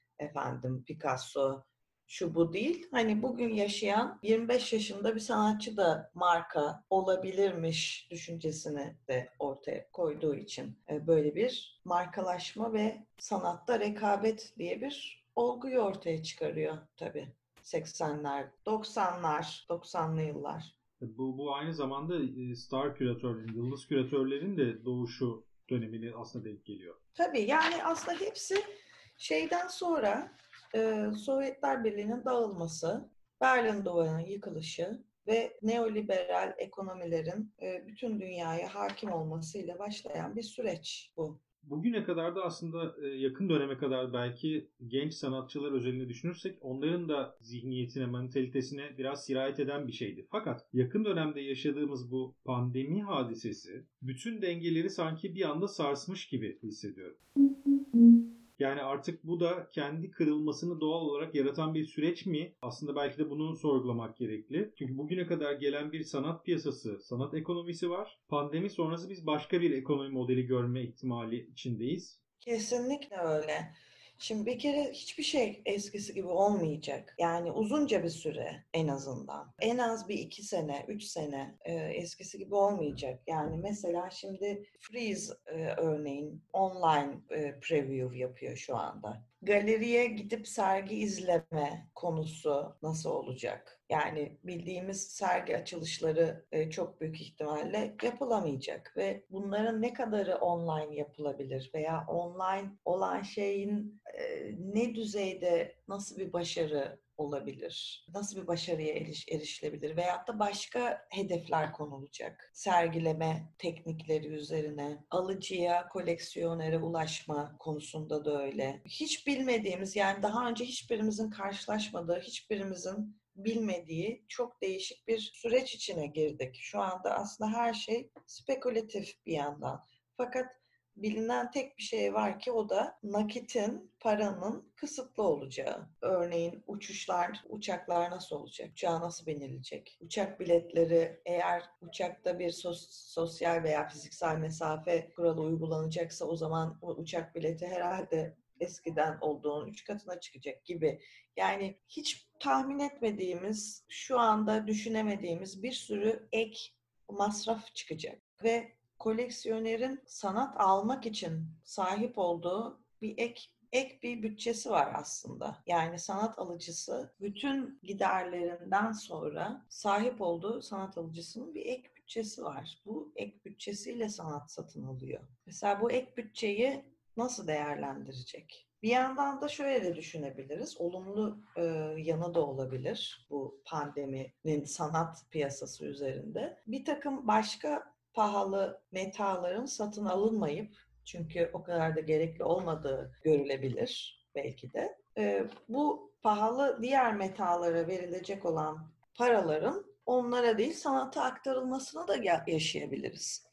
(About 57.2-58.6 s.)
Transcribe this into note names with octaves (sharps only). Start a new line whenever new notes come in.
C#4
C#4
A#3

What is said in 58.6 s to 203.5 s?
Yani artık bu da kendi kırılmasını doğal olarak yaratan bir süreç mi? Aslında belki de bunu sorgulamak gerekli. Çünkü bugüne kadar gelen bir sanat piyasası, sanat ekonomisi var. Pandemi sonrası biz başka bir ekonomi modeli görme ihtimali içindeyiz. Kesinlikle öyle. Şimdi bir kere hiçbir şey eskisi gibi olmayacak. Yani uzunca bir süre en azından. En az bir iki sene, üç sene e, eskisi gibi olmayacak. Yani mesela şimdi Freeze e, örneğin online e, preview yapıyor şu anda galeriye gidip sergi izleme konusu nasıl olacak? Yani bildiğimiz sergi açılışları e, çok büyük ihtimalle yapılamayacak ve bunların ne kadarı online yapılabilir veya online olan şeyin e, ne düzeyde nasıl bir başarı olabilir? Nasıl bir başarıya eriş, erişilebilir? Veyahut da başka hedefler konulacak. Sergileme teknikleri üzerine, alıcıya, koleksiyonere ulaşma konusunda da öyle. Hiç bilmediğimiz yani daha önce hiçbirimizin karşılaşmadığı, hiçbirimizin bilmediği çok değişik bir süreç içine girdik. Şu anda aslında her şey spekülatif bir yandan. Fakat bilinen tek bir şey var ki o da nakitin, paranın kısıtlı olacağı. Örneğin uçuşlar, uçaklar nasıl olacak? Uçağa nasıl binilecek? Uçak biletleri eğer uçakta bir sos, sosyal veya fiziksel mesafe kuralı uygulanacaksa o zaman o uçak bileti herhalde eskiden olduğunun üç katına çıkacak gibi. Yani hiç tahmin etmediğimiz, şu anda düşünemediğimiz bir sürü ek masraf çıkacak. Ve koleksiyonerin sanat almak için sahip olduğu bir ek ek bir bütçesi var aslında. Yani sanat alıcısı bütün giderlerinden sonra sahip olduğu sanat alıcısının bir ek bütçesi var. Bu ek bütçesiyle sanat satın alıyor. Mesela bu ek bütçeyi nasıl değerlendirecek? Bir yandan da şöyle de düşünebiliriz. Olumlu e, yanı da olabilir bu pandeminin sanat piyasası üzerinde. Bir takım başka pahalı metaların satın alınmayıp çünkü o kadar da gerekli olmadığı görülebilir belki de. E, bu pahalı diğer metalara verilecek olan paraların onlara değil sanata aktarılmasını da yaşayabiliriz.